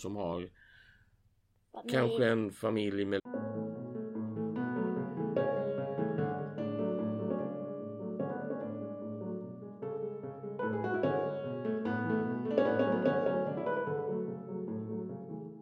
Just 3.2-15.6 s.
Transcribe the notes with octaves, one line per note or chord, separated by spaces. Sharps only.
B3
A2 C#4
E3 A3
B2
A3
A2
E3 A3
B2 B3
F#3 A3
C#3
E3 A3
C#3 C#4
G#3
C#3
E3 A3
D3
G#3
A2 D4
F#3 A3
A2
F#3 A3
C#4
C#3 D4
G#3
A2
F#3 A3
D3 C#4
B3
A3 D4
C#4
A2 D4
G#3
A2
F#3 A3
B2
G#3
C#3 A4
G#3
C#3
G#3
B4
A2 A4
G#4
G#3 F#4
E4
D3 C#4
G#3
B2
A3
A2 B3
E3
A3
B2
A3
D4
C#4
A2 B3
C#4
F#3 A3
B3
B3
D3 C#4
F#3 A3 C#4
D3 D4
E4
G#3 B4
B4
D3 A4
F#3 A3
C#3
F#3 A3
A2
F#3 A3
C#3
E3 A3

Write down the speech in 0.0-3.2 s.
som har kanske en familj med